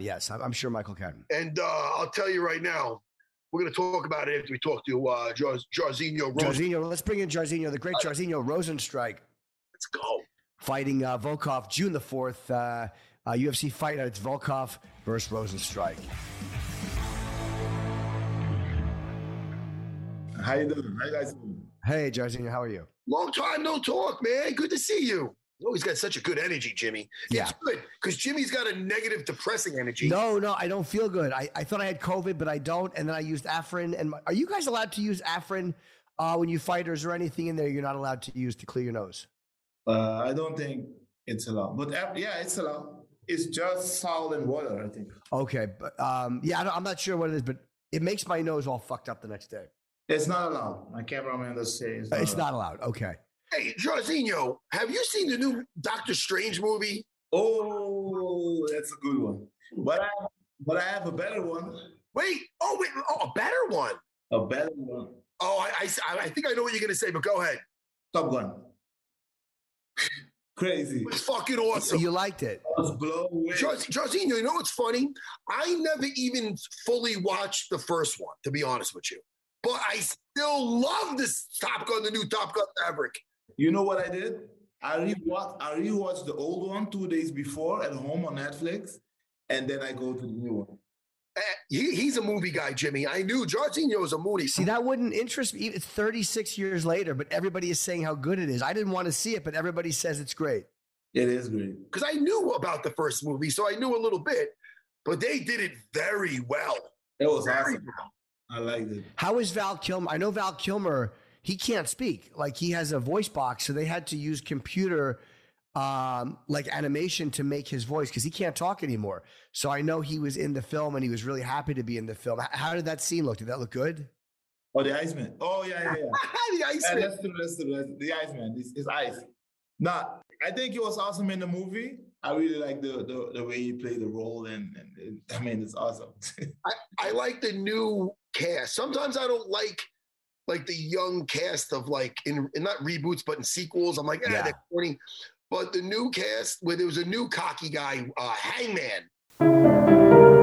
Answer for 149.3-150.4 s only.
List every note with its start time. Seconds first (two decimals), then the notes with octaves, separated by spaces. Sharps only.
149.40 C#3 E4
149.64 E1 D4
149.87 G3 E4
150.11 C#3 A#4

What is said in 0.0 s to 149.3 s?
Yes, I'm sure Michael can. And uh, I'll tell you right now, we're going to talk about it after we talk to uh, Jar- Jairzinho. Jairzinho, let's bring in Jairzinho, the great uh, Jairzinho Rozenstruik. Let's go. Fighting uh, Volkov June the 4th, uh, uh, UFC fight. It's Volkov versus Rozenstruik. How you doing? How you guys doing? Hey, Jairzinho, how are you? Long time no talk, man. Good to see you. You always got such a good energy, Jimmy. Yeah. It's good because Jimmy's got a negative, depressing energy. No, no, I don't feel good. I, I thought I had COVID, but I don't. And then I used Afrin. And my, are you guys allowed to use Afrin uh, when you fight, or is there anything in there you're not allowed to use to clear your nose? Uh, I don't think it's allowed. But uh, yeah, it's allowed. It's just salt and water, I think. Okay. But um, yeah, I'm not sure what it is, but it makes my nose all fucked up the next day. It's not allowed. My cameraman does say it's not, it's allowed. not allowed. Okay. Hey, Jairzinho, have you seen the new Doctor Strange movie? Oh, that's a good one. But I, but I have a better one. Wait. Oh, wait. Oh, a better one. A better one. Oh, I, I, I think I know what you're going to say, but go ahead. Top Gun. Crazy. It's fucking awesome. You liked it. I was blown away. Jairzinho, you know what's funny? I never even fully watched the first one, to be honest with you but I still still love this Top Gun, the new Top Gun Maverick. You know what I did? I rewatched I rewatched the old one two days before at home on Netflix, and then I go to the new one. Eh, He, he's a movie guy, Jimmy. I knew Jorginho is a movie. See, that wouldn't interest me. It's 36 years later, but everybody is saying how good it is. I didn't want to see it, but everybody says it's great. It is great. because I knew about the first movie, so I knew a little bit, but they did it very well. It was Very awesome. well. I liked it. How is Val Kilmer? I know Val Kilmer, he can't speak. Like he has a voice box, so they had to use computer um like animation to make his voice because he can't talk anymore. So I know he was in the film and he was really happy to be in the film. How did that scene look? Did that look good? Oh, the Iceman. Oh, yeah, yeah, yeah. the yeah Iceman. that's true. That's true. That's, the Iceman. It's, it's ice. Nah, I think it was awesome in the movie. I really like the the, the way he played the role, and, and, and I mean, it's awesome. I, I like the new cast. Sometimes I don't like like the young cast of like in, in not reboots but in sequels. I'm like, eh, Yeah. they're corny. But the new cast where there was a new cocky guy, uh, Hangman.